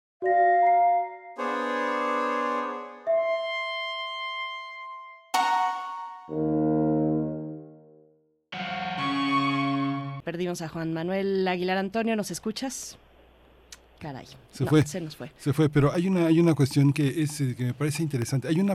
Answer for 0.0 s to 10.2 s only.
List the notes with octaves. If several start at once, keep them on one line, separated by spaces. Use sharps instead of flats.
F#4 D5 F5 A#6
A#5 C7
B3 D4 G#4 C5 C#5
E5 C6
F#5 A#5 C#6
D#2
F3 F#4
C#3 C#6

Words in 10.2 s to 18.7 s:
perdimos a Juan Manuel Aguilar Antonio. ¿Nos escuchas? Caray. Se fue. Se nos fue. Se fue, pero hay una, hay una cuestión que, es, eh, que me parece interesante. Hay una